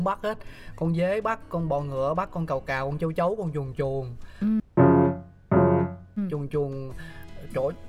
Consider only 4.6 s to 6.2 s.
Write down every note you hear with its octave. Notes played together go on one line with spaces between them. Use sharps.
F#2 C#3 F3
F#2 C#3 F3